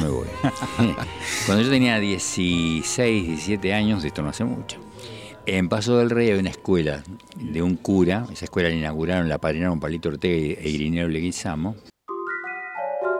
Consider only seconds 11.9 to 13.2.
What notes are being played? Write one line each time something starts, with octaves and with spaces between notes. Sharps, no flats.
F4 G4 C6 D6 D#6
F6 F#6 A#6 B6
F#5 B6 D#7
C#5 D5 F5 G#5 A5
F#4 G4 D5 E5 C6 F6